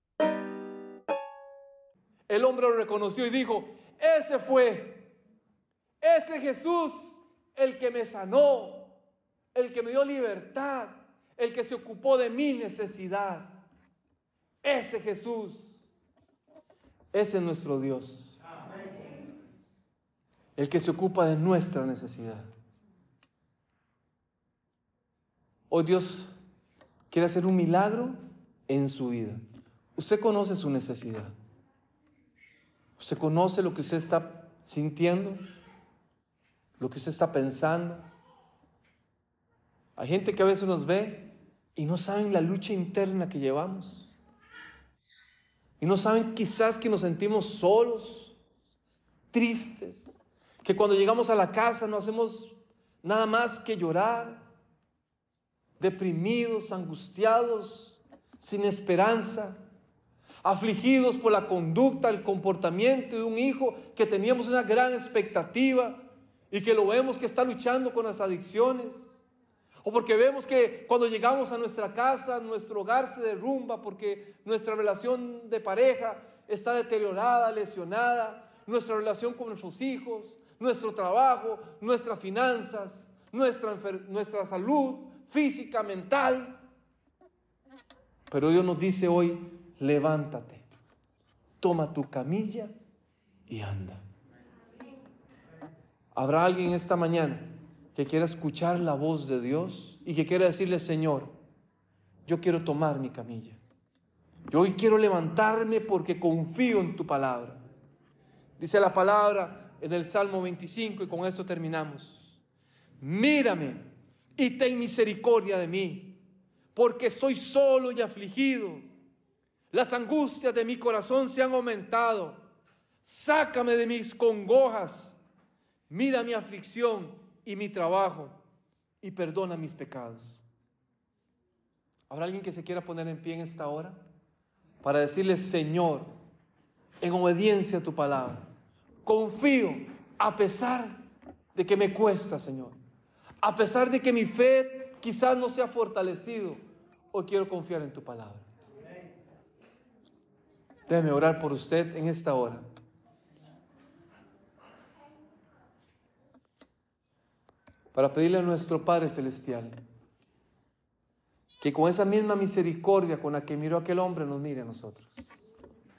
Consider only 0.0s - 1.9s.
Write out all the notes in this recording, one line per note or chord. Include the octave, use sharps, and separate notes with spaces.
G3 B3 D#4 G4 D#5
C#5 G#5 A5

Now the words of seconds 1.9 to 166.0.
el hombre lo reconoció y dijo, ese fue, ese Jesús, el que me sanó, el que me dio libertad, el que se ocupó de mi necesidad. Ese Jesús, ese es nuestro Dios. El que se ocupa de nuestra necesidad. Hoy Dios quiere hacer un milagro en su vida. Usted conoce su necesidad. Usted conoce lo que usted está sintiendo, lo que usted está pensando. Hay gente que a veces nos ve y no saben la lucha interna que llevamos. Y no saben quizás que nos sentimos solos, tristes, que cuando llegamos a la casa no hacemos nada más que llorar, deprimidos, angustiados, sin esperanza, afligidos por la conducta, el comportamiento de un hijo que teníamos una gran expectativa y que lo vemos que está luchando con las adicciones o porque vemos que cuando llegamos a nuestra casa, nuestro hogar se derrumba porque nuestra relación de pareja está deteriorada, lesionada, nuestra relación con nuestros hijos, nuestro trabajo, nuestras finanzas, nuestra, nuestra salud física, mental. Pero Dios nos dice hoy, levántate, toma tu camilla y anda. ¿Habrá alguien esta mañana que quiera escuchar la voz de Dios y que quiera decirle, Señor, yo quiero tomar mi camilla. Yo hoy quiero levantarme porque confío en tu palabra. Dice la palabra en el Salmo 25 y con esto terminamos. Mírame y ten misericordia de mí, porque estoy solo y afligido. Las angustias de mi corazón se han aumentado. Sácame de mis congojas. Mira mi aflicción y mi trabajo y perdona mis pecados. ¿Habrá alguien que se quiera poner en pie en esta hora para decirle, Señor, en obediencia a tu palabra, confío a pesar de que me cuesta, Señor, a pesar de que mi fe quizás no sea fortalecido, hoy quiero confiar en tu palabra. Déjeme orar por usted en esta hora. Para pedirle a nuestro Padre Celestial que con esa misma misericordia con la que miró aquel hombre nos mire a nosotros.